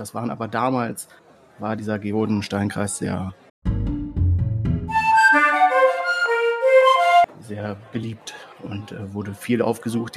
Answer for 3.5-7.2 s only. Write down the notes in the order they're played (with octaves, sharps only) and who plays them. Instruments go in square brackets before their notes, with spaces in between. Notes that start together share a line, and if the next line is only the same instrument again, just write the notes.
[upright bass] G#1 D#2
D4
F2
A2
E2
[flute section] A5
G6
D4
F#5
C5
F5
F6
A#4
C5
C6
F5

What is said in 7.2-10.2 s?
sehr beliebt und äh, wurde viel aufgesucht.